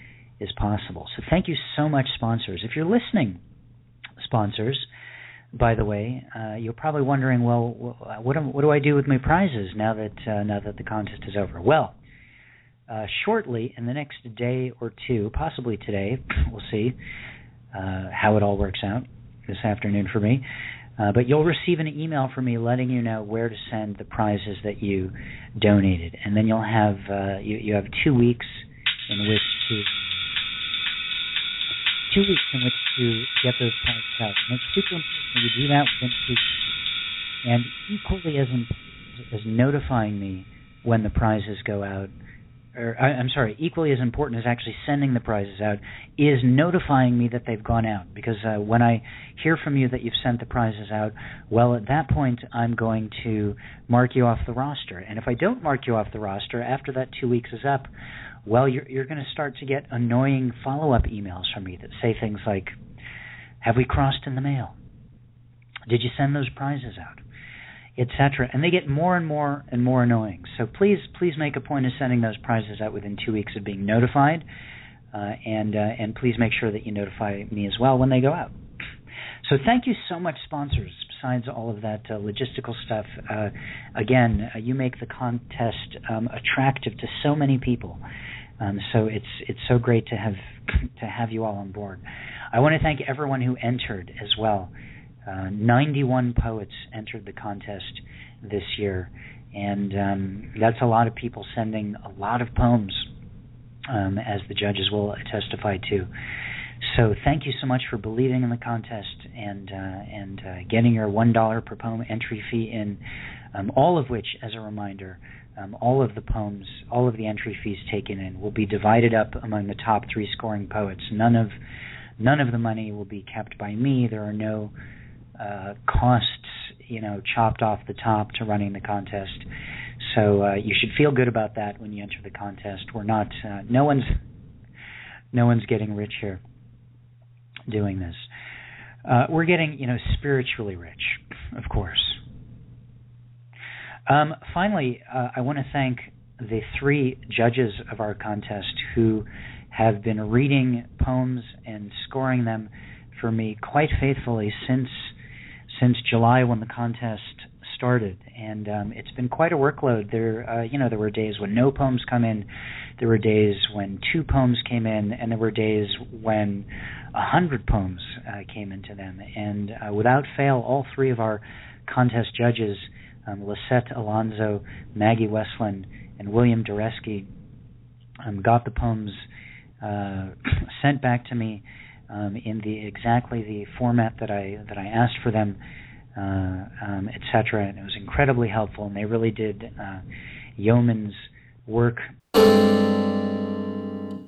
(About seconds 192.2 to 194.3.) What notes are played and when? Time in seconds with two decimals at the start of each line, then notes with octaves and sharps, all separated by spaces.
192.35 G2 G#3 C4 D4 A4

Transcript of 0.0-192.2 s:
as possible. So thank you so much, sponsors. If you're listening, sponsors, by the way, uh, you're probably wondering, well, what, am, what do I do with my prizes now that uh, now that the contest is over? Well, uh, shortly, in the next day or two, possibly today, we'll see uh, how it all works out this afternoon for me. Uh, but you'll receive an email from me letting you know where to send the prizes that you donated, and then you'll have uh, you, you have two weeks in which to two weeks in which to get those prizes out. And it's super important that you do that within two weeks. And equally as important as notifying me when the prizes go out, or I, I'm sorry, equally as important as actually sending the prizes out is notifying me that they've gone out. Because uh, when I hear from you that you've sent the prizes out, well, at that point, I'm going to mark you off the roster. And if I don't mark you off the roster after that two weeks is up, well, you're, you're going to start to get annoying follow-up emails from me that say things like, have we crossed in the mail? Did you send those prizes out? Etc. And they get more and more and more annoying. So please, please make a point of sending those prizes out within two weeks of being notified. Uh, and, uh, and please make sure that you notify me as well when they go out. So thank you so much, sponsors. Besides all of that uh, logistical stuff, uh, again, uh, you make the contest um, attractive to so many people. Um, so it's it's so great to have to have you all on board. I want to thank everyone who entered as well. Uh, 91 poets entered the contest this year, and um, that's a lot of people sending a lot of poems, um, as the judges will testify to. So thank you so much for believing in the contest and uh, and uh, getting your one dollar per poem entry fee in, um, all of which, as a reminder, um, all of the poems, all of the entry fees taken in will be divided up among the top three scoring poets. None of none of the money will be kept by me. There are no uh, costs, you know, chopped off the top to running the contest. So uh, you should feel good about that when you enter the contest. We're not, uh, no one's, no one's getting rich here doing this. Uh, we're getting, you know, spiritually rich, of course. Um, finally, uh, I want to thank the three judges of our contest who have been reading poems and scoring them for me quite faithfully since since July when the contest started, and um, it's been quite a workload. There, uh, you know, there were days when no poems come in, there were days when two poems came in, and there were days when a hundred poems uh, came into them. And uh, without fail, all three of our contest judges, um, Lisette Alonso, Maggie Westland, and William Doreski, um, got the poems uh, sent back to me um, in the exactly the format that I that I asked for them, uh, um, etc. And it was incredibly helpful, and they really did uh, yeoman's work